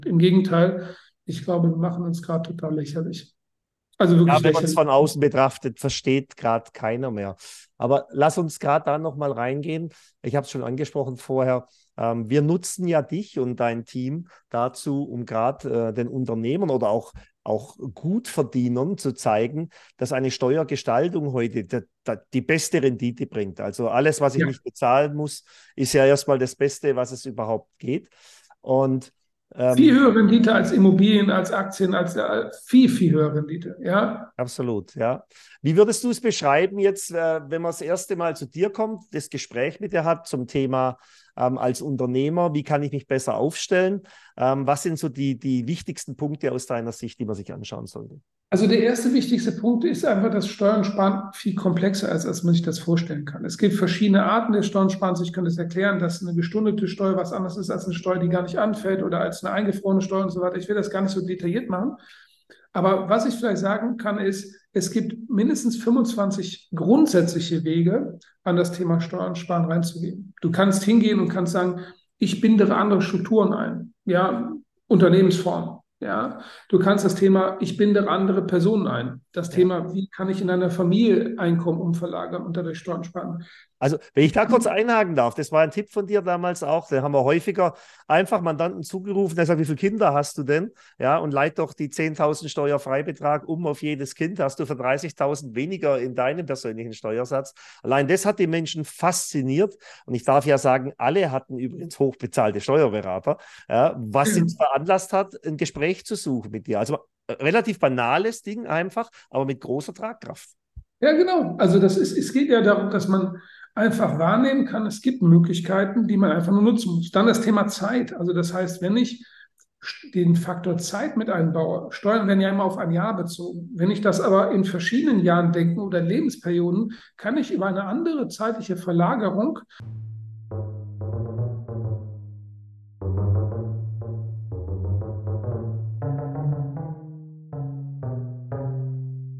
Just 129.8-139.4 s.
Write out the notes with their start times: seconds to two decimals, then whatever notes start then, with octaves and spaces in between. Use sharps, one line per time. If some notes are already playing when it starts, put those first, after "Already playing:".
Already playing: A2
130.51 G#2
131.01 G#2
131.13 A2
131.26 A2
131.38 A#2
131.68 A2
131.84 G#2
133.01 F#2
133.17 G2
133.35 G#2
133.52 A2
134.01 A2
134.52 F2
134.68 F#2
134.84 G2
135.01 G#2
135.27 G#2
135.44 A#2
135.52 A2
136.02 C#3
136.18 C#3
136.35 D3
136.52 C#3
136.77 D#3
137.53 C#3
138.03 B2
138.52 C3